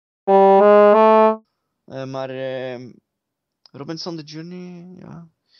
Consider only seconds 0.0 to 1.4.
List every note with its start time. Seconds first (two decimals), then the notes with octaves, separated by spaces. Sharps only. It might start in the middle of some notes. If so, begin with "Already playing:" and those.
0.28 G3
0.60 G#3
0.94 A3